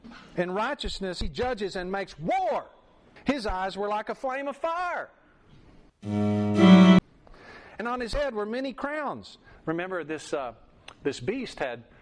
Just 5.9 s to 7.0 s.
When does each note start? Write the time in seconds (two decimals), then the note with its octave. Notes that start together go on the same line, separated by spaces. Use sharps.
6.05 G#2
6.56 F#3 G3 E4